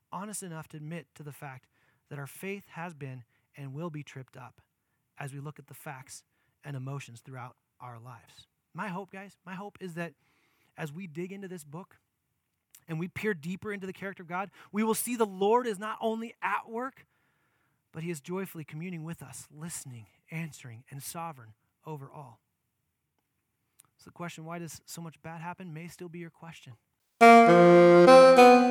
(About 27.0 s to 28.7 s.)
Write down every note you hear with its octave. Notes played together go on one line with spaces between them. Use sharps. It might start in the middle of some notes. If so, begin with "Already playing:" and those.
A#3
F3
C4
B3